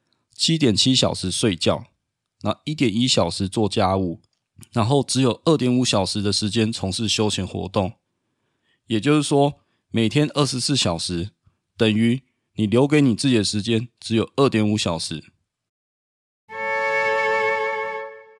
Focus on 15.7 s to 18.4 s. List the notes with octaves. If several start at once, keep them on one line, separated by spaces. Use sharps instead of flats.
A4 C#5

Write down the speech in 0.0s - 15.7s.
七点七小时睡觉，那一点一小时做家务，然后只有二点五小时的时间从事休闲活动。也就是说，每天二十四小时等于你留给你自己的时间只有二点五小时。